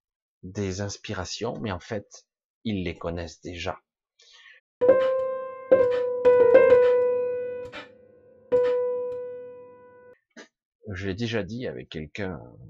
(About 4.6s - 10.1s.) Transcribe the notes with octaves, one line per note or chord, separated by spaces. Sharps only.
B4
C5
C5
B4
B4
A#4
C5
B4
B4